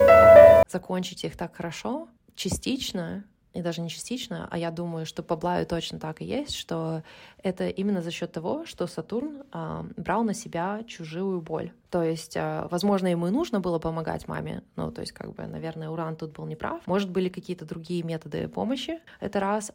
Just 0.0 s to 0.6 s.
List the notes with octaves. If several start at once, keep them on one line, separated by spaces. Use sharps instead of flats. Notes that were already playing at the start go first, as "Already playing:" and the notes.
Already playing: E1 B4 C#5
E5
E5
D5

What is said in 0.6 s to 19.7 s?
закончить их так хорошо, частично, и даже не частично, а я думаю, что по Блаю точно так и есть, что это именно за счет того, что Сатурн э, брал на себя чужую боль. То есть, э, возможно, ему и нужно было помогать маме, ну, то есть, как бы, наверное, Уран тут был неправ. Может, были какие-то другие методы помощи, это раз.